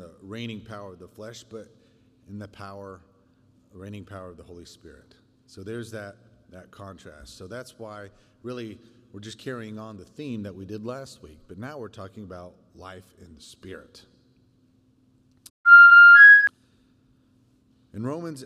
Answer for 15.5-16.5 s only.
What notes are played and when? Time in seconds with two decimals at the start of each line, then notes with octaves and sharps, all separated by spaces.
15.65 F6
15.89 F6
16.14 G#6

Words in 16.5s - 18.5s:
In Romans